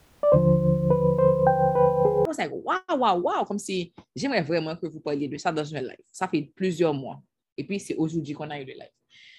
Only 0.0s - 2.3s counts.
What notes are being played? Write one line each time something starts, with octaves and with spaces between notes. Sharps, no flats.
D5
D#2 D3 F3 C5
B4
C5
G5
B4
G#4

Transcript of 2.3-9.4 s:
S'est dit, waouh, waouh, waouh, comme si j'aimerais vraiment que vous parliez de ça dans un live. Ça fait plusieurs mois. Et puis, c'est aujourd'hui qu'on a eu le live.